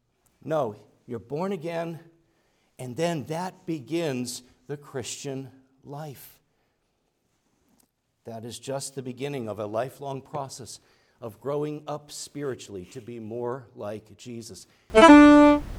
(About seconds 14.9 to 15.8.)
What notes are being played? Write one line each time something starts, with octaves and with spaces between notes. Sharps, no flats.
A3
E4
D4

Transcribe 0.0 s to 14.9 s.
No, you're born again, and then that begins the Christian life. That is just the beginning of a lifelong process of growing up spiritually to be more like Jesus.